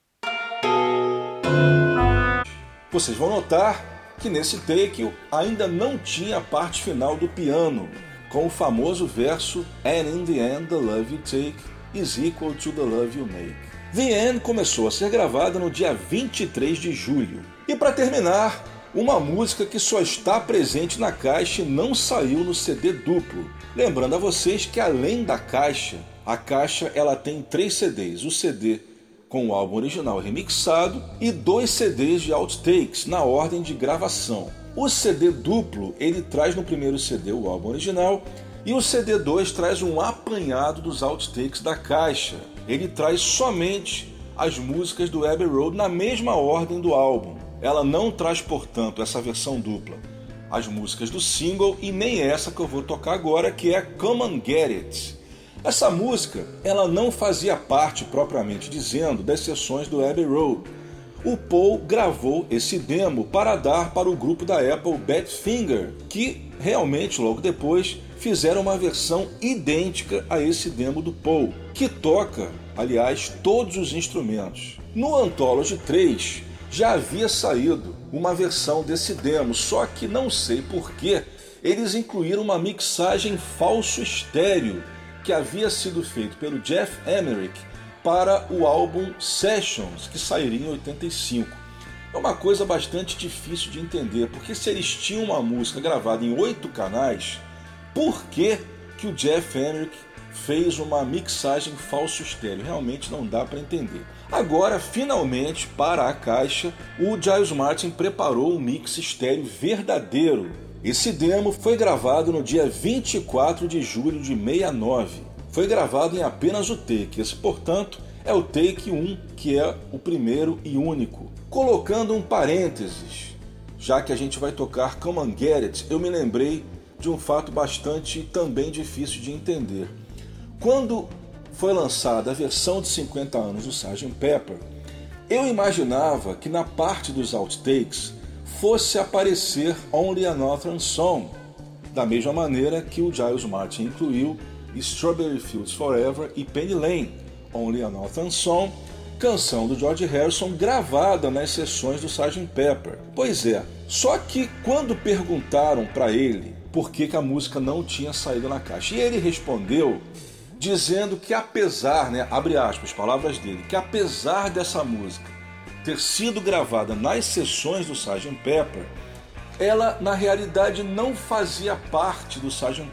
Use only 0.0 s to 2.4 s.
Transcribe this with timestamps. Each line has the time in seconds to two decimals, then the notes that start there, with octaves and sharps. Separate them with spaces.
0.23 A#4 F5
0.63 B2 G#4 A4 D#5
1.43 F2 D3 F4 B4 C5 E5
1.96 G1 B3 F#5 E6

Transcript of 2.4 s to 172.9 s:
Vocês vão notar que nesse take ainda não tinha a parte final do piano, com o famoso verso And in the end the love you take is equal to the love you make. The End começou a ser gravada no dia 23 de julho. E para terminar, uma música que só está presente na caixa e não saiu no CD duplo. Lembrando a vocês que além da caixa, a caixa ela tem três CDs: o CD com o álbum original remixado e dois CDs de outtakes na ordem de gravação. O CD duplo ele traz no primeiro CD o álbum original e o CD 2 traz um apanhado dos outtakes da caixa. Ele traz somente as músicas do Abbey Road na mesma ordem do álbum. Ela não traz, portanto, essa versão dupla, as músicas do single e nem essa que eu vou tocar agora, que é Come and Get It. Essa música, ela não fazia parte propriamente dizendo das sessões do Abbey Road. O Paul gravou esse demo para dar para o grupo da Apple Badfinger, que realmente logo depois fizeram uma versão idêntica a esse demo do Paul, que toca, aliás, todos os instrumentos. No Anthology 3 já havia saído uma versão desse demo, só que não sei por que eles incluíram uma mixagem falso estéreo que havia sido feito pelo Jeff Emerick para o álbum Sessions, que sairia em 85. É uma coisa bastante difícil de entender, porque se eles tinham uma música gravada em oito canais, por que, que o Jeff Emerick fez uma mixagem falso estéreo? Realmente não dá para entender. Agora, finalmente, para a caixa, o Giles Martin preparou um mix estéreo verdadeiro esse demo foi gravado no dia 24 de julho de 69. Foi gravado em apenas o take, esse, portanto, é o take 1, que é o primeiro e único. Colocando um parênteses, já que a gente vai tocar Come and Get It, eu me lembrei de um fato bastante também difícil de entender. Quando foi lançada a versão de 50 anos do Sgt. Pepper, eu imaginava que na parte dos outtakes fosse aparecer Only a Northern Song, da mesma maneira que o Giles Martin incluiu Strawberry Fields Forever e Penny Lane, Only a Northern Song, canção do George Harrison gravada nas sessões do Sgt. Pepper. Pois é, só que quando perguntaram para ele por que, que a música não tinha saído na caixa, e ele respondeu dizendo que apesar, né, abre aspas, palavras dele, que apesar dessa música ter sido gravada nas sessões do Sgt. Pepper, ela na realidade não fazia parte do Sgt.